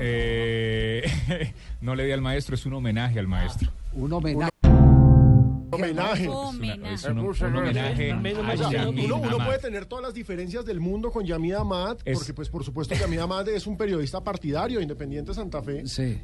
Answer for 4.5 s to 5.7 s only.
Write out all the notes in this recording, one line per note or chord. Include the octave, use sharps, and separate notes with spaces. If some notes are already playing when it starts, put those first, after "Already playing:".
D1 C#2 A2 C3